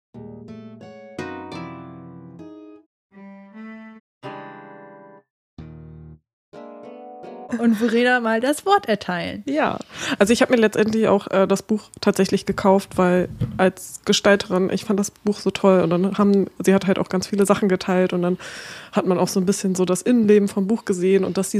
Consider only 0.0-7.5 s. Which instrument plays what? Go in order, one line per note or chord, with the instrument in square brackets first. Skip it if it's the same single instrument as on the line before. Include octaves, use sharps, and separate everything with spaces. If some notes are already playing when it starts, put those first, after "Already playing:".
[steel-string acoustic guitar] D#2 [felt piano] A#2 G3 G#3
[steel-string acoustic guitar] A3
[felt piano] G#3 [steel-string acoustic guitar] C#5 F#5
[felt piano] F#2 [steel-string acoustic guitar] A#3 C4 [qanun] D#4 F#4 B4
[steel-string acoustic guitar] C3 E3 F3 [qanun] E4 D5
[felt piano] D#4 [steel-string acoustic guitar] G#4
[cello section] G3
A3
[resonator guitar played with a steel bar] C#3 E3 G3 G#3 D4
[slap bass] D#2 A#2 D#3
[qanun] G#3 A#3 D4 E5
A3 B3
F#3 G#3 A#3 B3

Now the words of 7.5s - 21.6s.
Und Verena mal das Wort erteilen. Ja, also ich habe mir letztendlich auch äh, das Buch tatsächlich gekauft, weil als Gestalterin, ich fand das Buch so toll und dann haben, sie hat halt auch ganz viele Sachen geteilt und dann hat man auch so ein bisschen so das Innenleben vom Buch gesehen und dass die